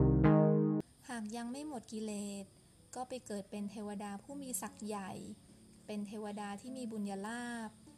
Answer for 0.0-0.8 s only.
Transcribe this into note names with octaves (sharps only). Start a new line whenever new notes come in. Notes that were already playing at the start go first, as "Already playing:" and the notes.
Already playing: C2 C3 D#3
D#3 G#3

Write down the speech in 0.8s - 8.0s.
หากยังไม่หมดกิเลสก็ไปเกิดเป็นเทวดาผู้มีศักย์ใหญ่เป็นเทวดาที่มีบุญญาลาภ